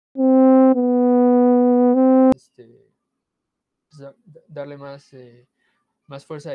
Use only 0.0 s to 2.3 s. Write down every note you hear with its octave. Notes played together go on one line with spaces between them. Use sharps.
C4
B3
C4